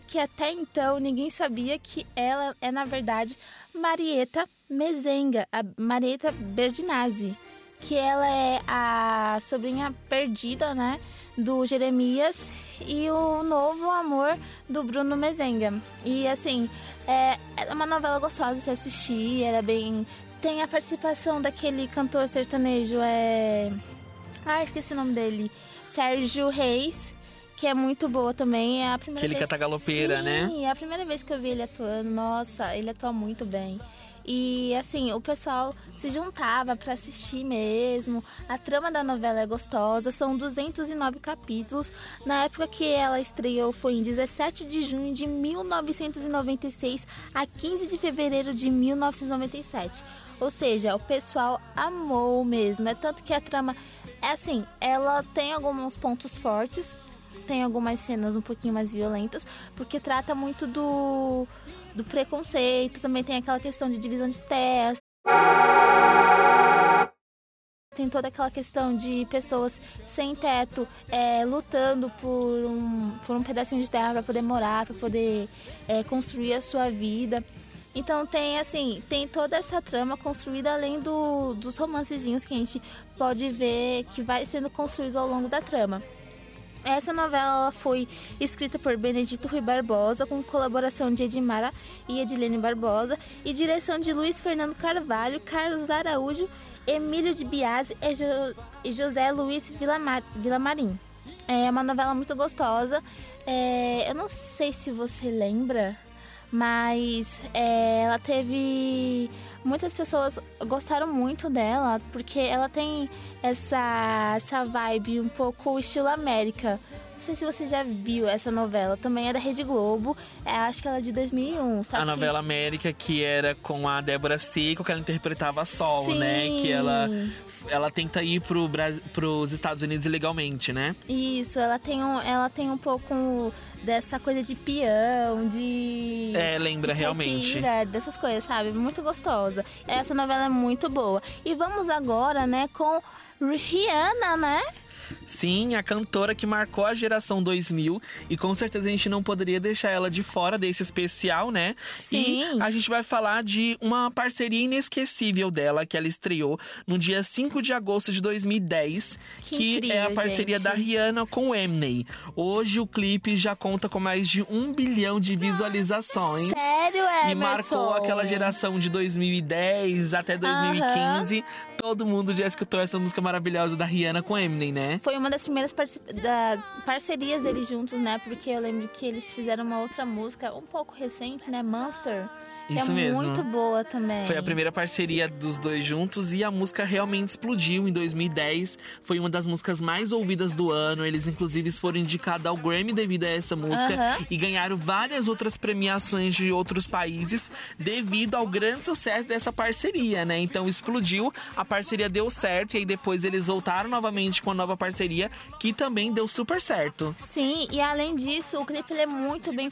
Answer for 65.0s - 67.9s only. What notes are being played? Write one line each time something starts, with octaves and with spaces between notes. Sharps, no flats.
E2 F#3 G4 A#4 F#5 G#5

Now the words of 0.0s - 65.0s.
que até então ninguém sabia que ela é, na verdade, Marieta Mezenga, a Marieta Berdinazzi, que ela é a sobrinha perdida, né, do Jeremias e o novo amor do Bruno Mezenga. E assim, é, é uma novela gostosa de assistir, era bem... Tem a participação daquele cantor sertanejo, é... Ah, esqueci o nome dele. Sérgio Reis, que é muito boa também. É a primeira Que ele vez... canta galopeira, Sim, né? é a primeira vez que eu vi ele atuando. Nossa, ele atua muito bem. E assim, o pessoal se juntava pra assistir mesmo. A trama da novela é gostosa, são 209 capítulos. Na época que ela estreou foi em 17 de junho de 1996 a 15 de fevereiro de 1997. Ou seja, o pessoal amou mesmo. É tanto que a trama é assim, ela tem alguns pontos fortes, tem algumas cenas um pouquinho mais violentas, porque trata muito do do preconceito, também tem aquela questão de divisão de terras,